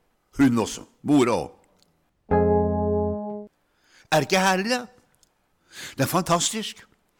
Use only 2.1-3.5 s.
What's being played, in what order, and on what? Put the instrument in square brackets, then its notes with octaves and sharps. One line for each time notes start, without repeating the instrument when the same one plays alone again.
[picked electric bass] F2 [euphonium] G#3 [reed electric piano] G#4 G#5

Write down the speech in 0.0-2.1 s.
hun også, mora òg.